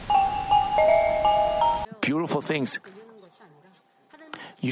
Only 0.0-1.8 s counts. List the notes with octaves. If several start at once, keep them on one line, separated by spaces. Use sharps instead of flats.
G#5
G5
G#5
D#5
E5
G#5
A#5